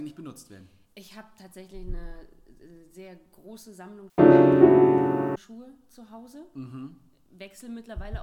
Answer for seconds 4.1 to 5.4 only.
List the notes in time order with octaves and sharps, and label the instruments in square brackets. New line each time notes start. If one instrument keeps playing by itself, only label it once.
[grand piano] C#3 F#3 A3 D4 [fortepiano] D#4 F4
[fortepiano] E4 F#4